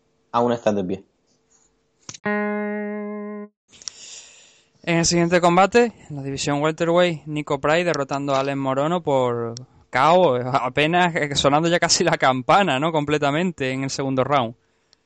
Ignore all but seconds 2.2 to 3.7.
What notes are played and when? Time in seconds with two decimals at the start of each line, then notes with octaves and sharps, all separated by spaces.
2.26 G#3